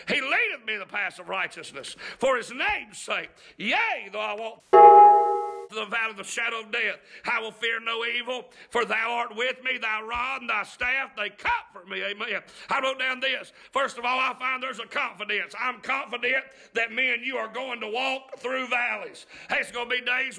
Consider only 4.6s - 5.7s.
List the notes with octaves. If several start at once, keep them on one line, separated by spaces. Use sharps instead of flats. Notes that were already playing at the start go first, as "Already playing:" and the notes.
G4 G#4 A#4 E5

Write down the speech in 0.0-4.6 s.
He leadeth me in the paths of righteousness for his name's sake. Yea, though I walk